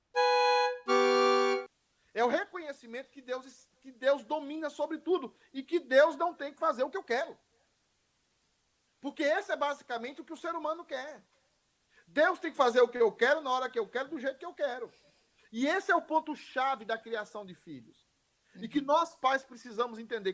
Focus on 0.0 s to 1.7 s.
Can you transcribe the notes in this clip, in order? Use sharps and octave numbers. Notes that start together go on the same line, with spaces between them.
B4 G#5
B3 G4 C#6 D6 F6